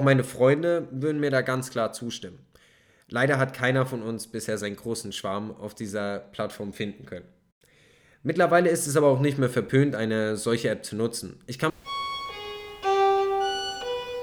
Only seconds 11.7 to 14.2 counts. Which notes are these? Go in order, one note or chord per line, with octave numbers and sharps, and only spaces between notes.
C#6
G#4
G4
F#6
B4